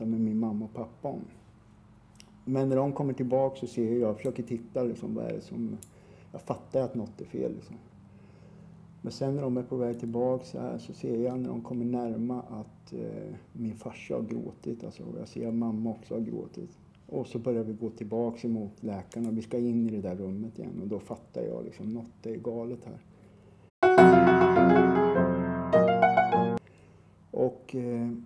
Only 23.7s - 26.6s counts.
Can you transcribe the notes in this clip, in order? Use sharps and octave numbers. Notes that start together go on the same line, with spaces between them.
F#4
F2 C3 F#3 F#4
F4
F#4
F#4
F2 C3 F#3 F4
G#4
F#4
G#4
F2 C3 F#3 C5
A#2 F#3 A#3 D#5
F5
F#5
F#5
A#2 F#3 A#3 G#5